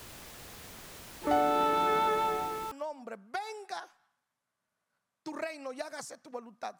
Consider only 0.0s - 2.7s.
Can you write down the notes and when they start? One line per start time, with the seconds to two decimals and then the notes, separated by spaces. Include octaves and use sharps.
1.27 D4 A4 F#5